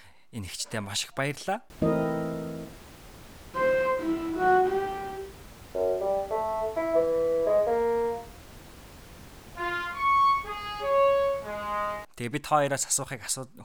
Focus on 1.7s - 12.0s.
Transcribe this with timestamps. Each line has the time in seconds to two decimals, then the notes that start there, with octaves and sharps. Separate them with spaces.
1.82 E3 A3 C4 E4 A#4 D#5
3.56 C5
4.00 E4
4.37 F#4
4.67 G4
5.75 F#2
6.01 G3
6.31 A3
6.76 E4
6.95 E3
7.47 G#3
7.67 A#3
9.57 F4
9.95 C#6
10.44 G#4
10.82 C#5
11.43 G#3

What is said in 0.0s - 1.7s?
энэ ихчтэй маш их баярлаа.